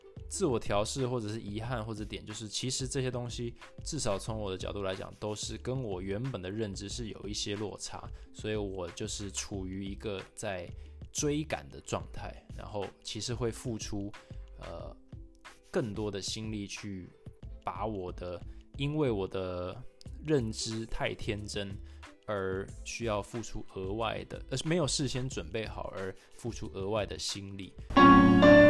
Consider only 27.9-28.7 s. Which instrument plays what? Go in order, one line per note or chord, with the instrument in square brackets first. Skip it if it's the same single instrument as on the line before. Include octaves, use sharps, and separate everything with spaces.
[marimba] A2 F#3 A3 C4 F4 [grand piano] C#4 C#5
[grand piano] D4 D5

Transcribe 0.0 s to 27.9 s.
自我调试，或者是遗憾，或者点，就是其实这些东西，至少从我的角度来讲，都是跟我原本的认知是有一些落差，所以我就是处于一个在追赶的状态，然后其实会付出呃更多的心力去把我的，因为我的认知太天真。而需要付出额外的，而是没有事先准备好而付出额外的心力，